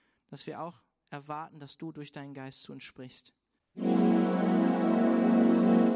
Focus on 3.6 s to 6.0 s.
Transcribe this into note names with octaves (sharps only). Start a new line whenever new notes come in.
F#3 G#3 A#3 C4 E4 F#4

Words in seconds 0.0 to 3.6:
dass wir auch erwarten, dass du durch deinen Geist zu uns sprichst.